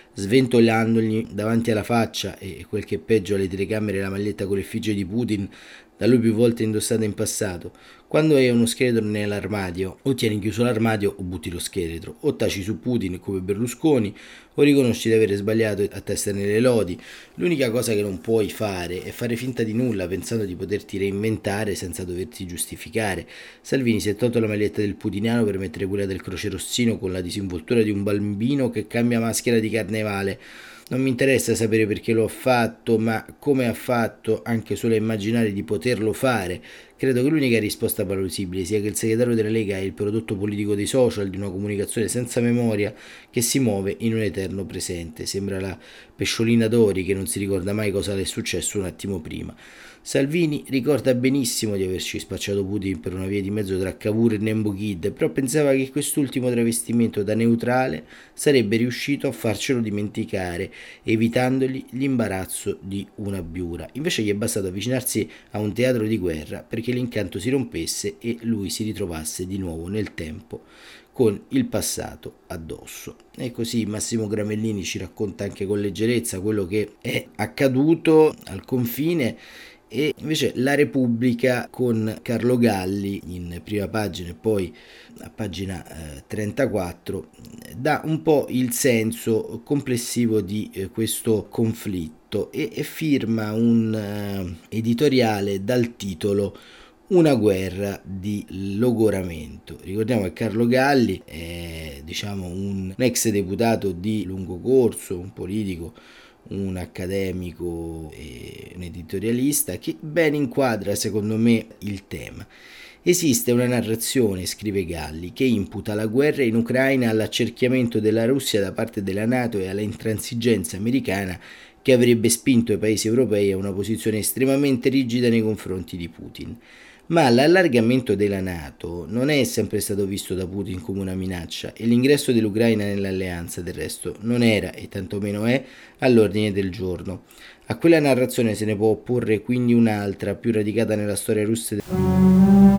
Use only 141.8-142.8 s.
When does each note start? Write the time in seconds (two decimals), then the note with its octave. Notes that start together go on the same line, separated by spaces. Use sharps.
141.90 F2 C#3 F#3
142.41 C#2 B2 G3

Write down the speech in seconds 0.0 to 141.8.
sventolandogli davanti alla faccia e quel che è peggio alle telecamere la maglietta con l'effigie di Putin da lui più volte indossata in passato. Quando hai uno scheletro nell'armadio, o tieni chiuso l'armadio o butti lo scheletro, o taci su Putin come Berlusconi, o riconosci di aver sbagliato a testa nelle lodi. L'unica cosa che non puoi fare è fare finta di nulla pensando di poterti reinventare senza doverti giustificare. Salvini si è tolto la maglietta del putiniano per mettere quella del croce rossino con la disinvoltura di un bambino che cambia maschera di carnevale. Non mi interessa sapere perché lo ha fatto, ma come ha fatto, anche solo a immaginare di poterlo fare. Credo che l'unica risposta plausibile sia che il segretario della Lega è il prodotto politico dei social, di una comunicazione senza memoria che si muove in un eterno presente. Sembra la pesciolina Dori che non si ricorda mai cosa le è successo un attimo prima. Salvini ricorda benissimo di averci spacciato Putin per una via di mezzo tra Cavour e Nembo Kid, però pensava che quest'ultimo travestimento da neutrale sarebbe riuscito a farcelo dimenticare, evitandogli l'imbarazzo di una biura. Invece gli è bastato avvicinarsi a un teatro di guerra perché l'incanto si rompesse e lui si ritrovasse di nuovo nel tempo con il passato addosso. E così Massimo Gramellini ci racconta anche con leggerezza quello che è accaduto al confine e invece La Repubblica con Carlo Galli in prima pagina e poi a pagina eh, 34 dà un po' il senso complessivo di eh, questo conflitto e, firma un eh, editoriale dal titolo una guerra di logoramento. Ricordiamo che Carlo Galli è diciamo un ex deputato di lungo corso, un politico un accademico e un editorialista che ben inquadra secondo me il tema. Esiste una narrazione, scrive Galli, che imputa la guerra in Ucraina all'accerchiamento della Russia da parte della Nato e alla intransigenza americana che avrebbe spinto i paesi europei a una posizione estremamente rigida nei confronti di Putin ma l'allargamento della Nato non è sempre stato visto da Putin come una minaccia e l'ingresso dell'Ucraina nell'alleanza del resto non era e tantomeno è all'ordine del giorno. A quella narrazione se ne può opporre quindi un'altra, più radicata nella storia russa ed